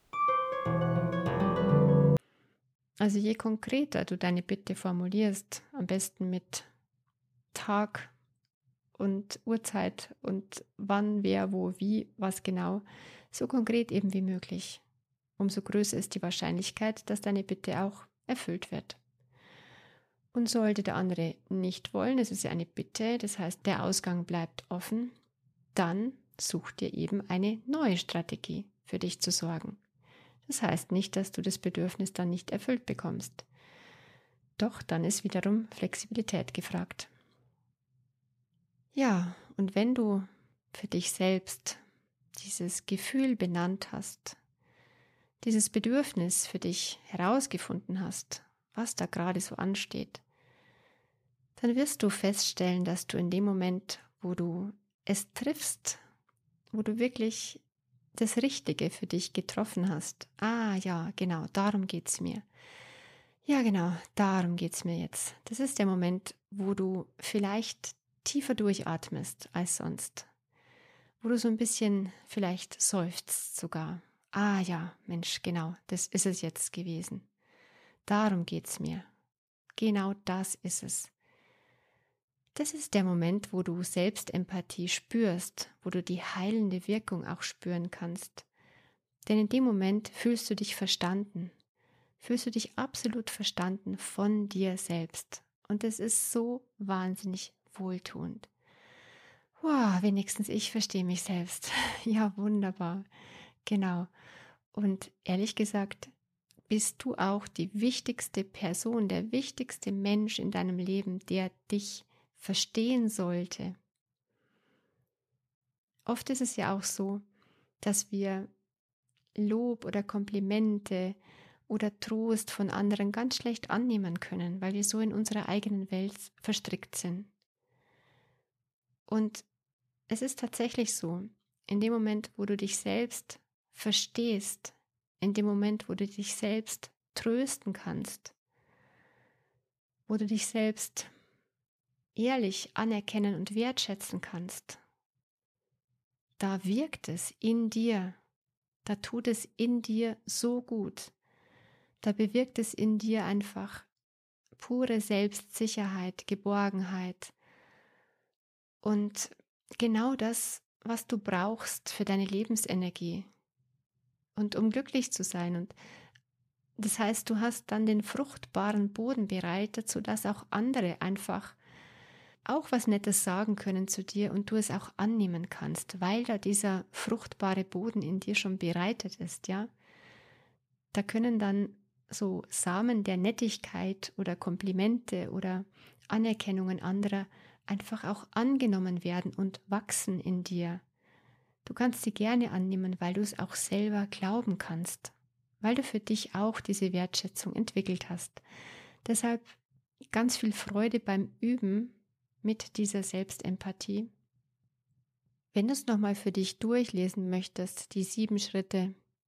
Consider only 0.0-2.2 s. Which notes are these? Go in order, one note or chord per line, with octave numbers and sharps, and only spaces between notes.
D6
C5
C#5
E1
F#5
F3
C#5
F1
G3
B4
D3
C#5